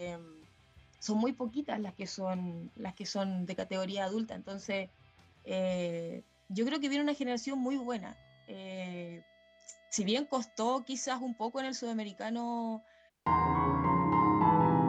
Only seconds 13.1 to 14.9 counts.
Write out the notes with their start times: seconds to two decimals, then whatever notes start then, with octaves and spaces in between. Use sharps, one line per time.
13.26 E2 A#5 C6
13.46 C#3
13.55 B5 C#6
13.65 C#3
13.84 F3 A#5 C6
14.03 G#2
14.12 A#5 C6
14.22 G#2
14.41 E3 A5 B5
14.60 C3 G#5 A#5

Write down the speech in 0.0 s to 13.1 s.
son muy poquitas las que son, las que son de categoría adulta. Entonces, eh, yo creo que viene una generación muy buena. Eh, si bien costó quizás un poco en el sudamericano